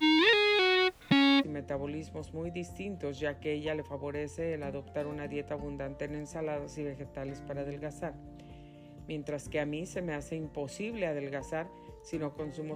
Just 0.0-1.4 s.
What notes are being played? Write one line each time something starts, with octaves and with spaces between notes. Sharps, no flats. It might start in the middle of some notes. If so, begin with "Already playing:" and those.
Already playing: D#4
A#4
G#4
F#4
C#4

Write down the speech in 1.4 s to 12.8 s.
y metabolismos muy distintos, ya que ella le favorece el adoptar una dieta abundante en ensaladas y vegetales para adelgazar, mientras que a mí se me hace imposible adelgazar si no consumo